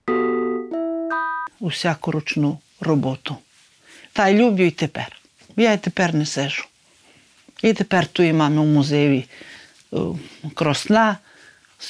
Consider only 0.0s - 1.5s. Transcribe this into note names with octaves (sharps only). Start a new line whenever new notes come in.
B3 F#4 G4 A4 D#6 B6
E4 E5
B5 D#6 G6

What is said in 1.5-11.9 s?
усяку ручну роботу. Та й люблю і тепер. Я і тепер не сижу. І тепер тут маємо в музеї кросна,